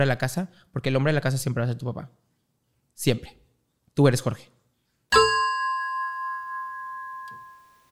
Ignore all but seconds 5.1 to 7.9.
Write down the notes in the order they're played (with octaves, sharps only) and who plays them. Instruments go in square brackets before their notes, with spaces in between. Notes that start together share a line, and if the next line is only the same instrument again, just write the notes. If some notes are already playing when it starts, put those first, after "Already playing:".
[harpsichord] A4 A5 A#5 [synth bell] C6 G#6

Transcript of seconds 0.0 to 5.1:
de la casa, porque el hombre de la casa siempre va a ser tu papá. Siempre. Tú eres Jorge.